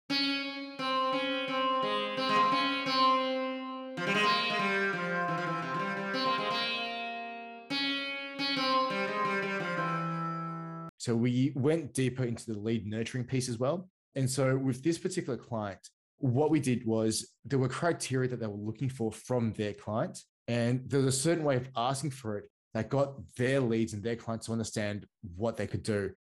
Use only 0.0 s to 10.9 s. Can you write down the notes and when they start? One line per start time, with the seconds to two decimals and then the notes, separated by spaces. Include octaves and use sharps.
0.10 C#4
0.79 C4
1.12 C#4
1.48 C4
1.83 G#3
2.17 C4
2.29 G#3
2.36 A#3
2.43 C4
2.52 C#4
2.86 C4
3.97 F3
4.07 G3
4.14 G#3
4.24 A#3
4.50 G#3
4.59 G3
4.93 F3
5.28 E3
5.38 F3
5.47 E3
5.62 C3
5.74 F3
5.79 G3
5.97 G3
6.14 C4
6.26 A#3
6.38 G#3
6.50 A#3
7.70 C#4
8.39 C#4
8.57 C4
8.90 G3
9.08 G#3
9.25 G3
9.42 G3
9.60 F3
9.77 E3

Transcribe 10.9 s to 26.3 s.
So we went deeper into the lead nurturing piece as well. And so with this particular client, what we did was there were criteria that they were looking for from their client. And there was a certain way of asking for it that got their leads and their clients to understand what they could do.